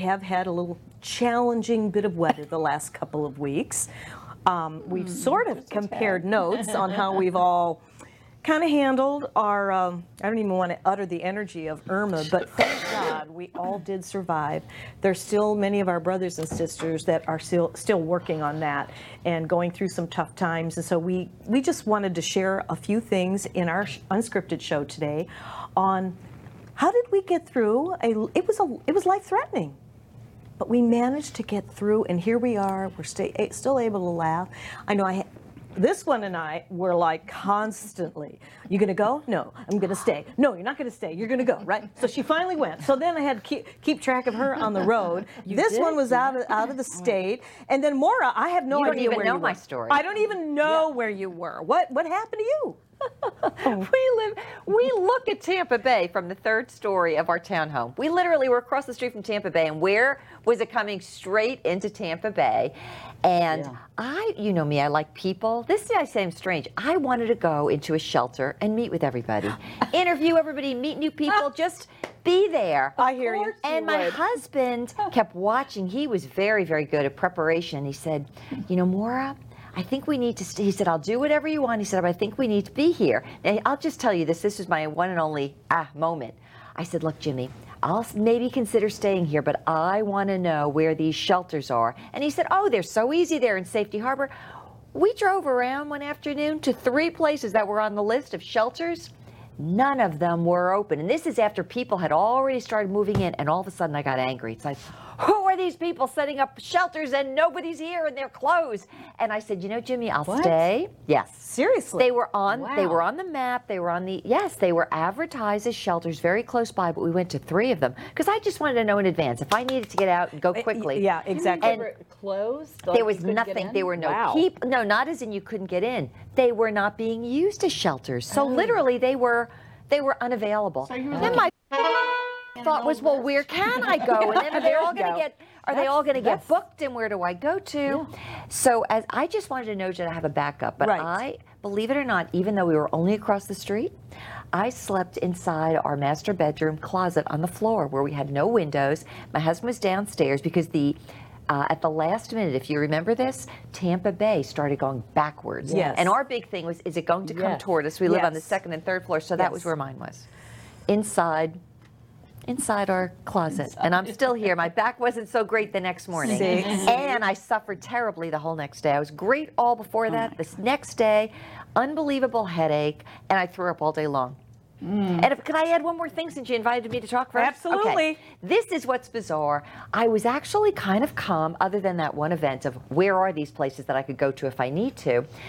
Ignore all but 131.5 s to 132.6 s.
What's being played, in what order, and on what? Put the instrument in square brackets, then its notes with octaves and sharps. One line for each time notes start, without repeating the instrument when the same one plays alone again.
[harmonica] C#4
A#4
E4
A#4
B4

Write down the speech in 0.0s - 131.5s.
have had a little challenging bit of weather the last couple of weeks. Um, we've Hmm. sort of compared notes on how we've all kind of handled our um, i don't even want to utter the energy of irma but thank god we all did survive. There's still many of our brothers and sisters that are still still working on that and going through some tough times and so we we just wanted to share a few things in our unscripted show today on how did we get through a it was a it was life threatening but we managed to get through and here we are we're sta- eh, still able to laugh i know i this one and I were like constantly, you gonna go? No, I'm gonna stay. No, you're not gonna stay. You're gonna go, right? So she finally went. So then I had to keep, keep track of her on the road. this did? one was out of out of the state, and then Maura, I have no You don't idea even where know you my were. story. I don't even know where you were. What what happened to you? We live. We look at Tampa Bay from the third story of our townhome. We literally were across the street from Tampa Bay, and where was it coming straight into Tampa Bay? And Yeah. I, you know me, I like people. This I say I'm strange. I wanted to go into a shelter and meet with everybody, interview everybody, meet new people, just be there. I hear you. And my husband kept watching. He was very, very good at preparation. He said, You know, Maura, I think we need to. St-. He said, I'll do whatever you want. He said, but I think we need to be here. Now, I'll just tell you this. This was my one and only ah moment. I said, Look, Jimmy, I'll maybe consider staying here, but I want to know where these shelters are. And he said, Oh, they're so easy there in Safety Harbor. We drove around one afternoon to three places that were on the list of shelters. None of them were open. And this is after people had already started moving in, and all of a sudden I got angry. It's like, who are these people setting up shelters and nobody's here and they're closed? And I said, you know, Jimmy, I'll What? stay. Yes. Seriously. They were on they were on the map. They were on the yes, they were advertised as shelters very close by, but we went to three of them because I just wanted to know in advance if I needed to get out and go uh, quickly. Yeah, exactly. And- closed. There was nothing. There were no wow. people. No, not as in you couldn't get in. They were not being used as shelters. So oh. literally, they were they were unavailable. So you were And then my